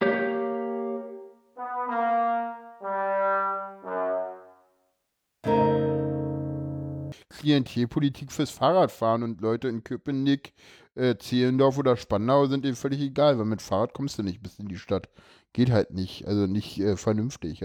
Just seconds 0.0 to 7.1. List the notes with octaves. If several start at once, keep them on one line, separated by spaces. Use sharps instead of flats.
A#3 G4 C#5 G6
B3
A#3
G3
F#2
F2 C#3 A3 D#4 A#4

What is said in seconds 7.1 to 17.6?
Klientelpolitik fürs Fahrradfahren und Leute in Köpenick, äh, Zehlendorf oder Spandau sind denen völlig egal, weil mit Fahrrad kommst du nicht bis in die Stadt. Geht halt nicht, also nicht äh, vernünftig.